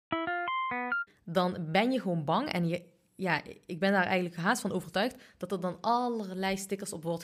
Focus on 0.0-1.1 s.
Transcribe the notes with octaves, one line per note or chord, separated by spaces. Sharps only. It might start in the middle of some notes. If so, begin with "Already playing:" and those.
E4
F4
C6
B3
F6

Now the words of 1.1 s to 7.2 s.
dan ben je gewoon bang en je ja, ik ben daar eigenlijk haast van overtuigd dat er dan allerlei stickers op wordt